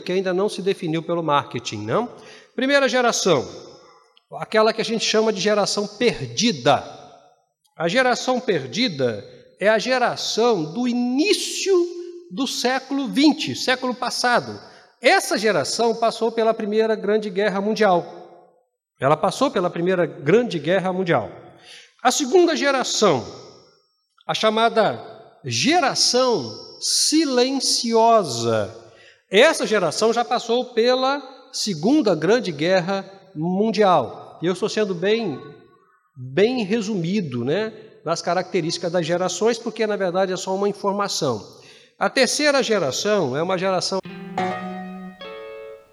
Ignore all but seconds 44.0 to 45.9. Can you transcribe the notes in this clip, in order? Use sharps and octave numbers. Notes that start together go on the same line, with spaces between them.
F3 G3
A#2 F#3 C#5 F#5
F#3 D#5
A4 C#5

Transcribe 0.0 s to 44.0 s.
que ainda não se definiu pelo marketing, não? Primeira geração, aquela que a gente chama de geração perdida. A geração perdida é a geração do início do século XX, século passado. Essa geração passou pela Primeira Grande Guerra Mundial. Ela passou pela Primeira Grande Guerra Mundial. A segunda geração, a chamada geração silenciosa. Essa geração já passou pela Segunda Grande Guerra Mundial. E eu estou sendo bem, bem resumido, né? nas características das gerações, porque na verdade é só uma informação. A terceira geração é uma geração